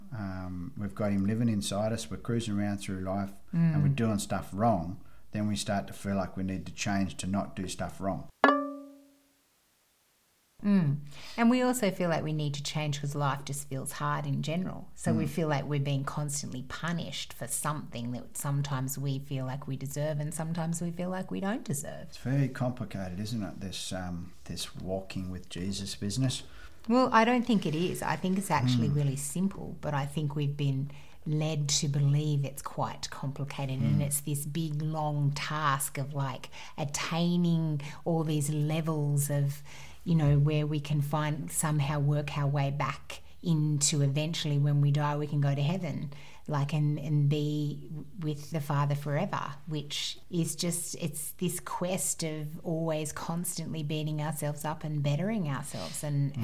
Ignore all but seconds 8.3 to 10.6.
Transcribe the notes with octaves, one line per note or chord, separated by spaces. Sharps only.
C#4 D5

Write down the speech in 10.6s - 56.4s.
Mm. And we also feel like we need to change because life just feels hard in general. So we feel like we're being constantly punished for something that sometimes we feel like we deserve and sometimes we feel like we don't deserve. It's very complicated, isn't it? This um, this walking with Jesus business. Well, I don't think it is. I think it's actually really simple, but I think we've been led to believe it's quite complicated and hmm. it's this big long task of like attaining all these levels of, you know, where we can find somehow work our way back into eventually when we die we can go to heaven like and and be with the father forever which is just it's this quest of always constantly beating ourselves up and bettering ourselves and hmm.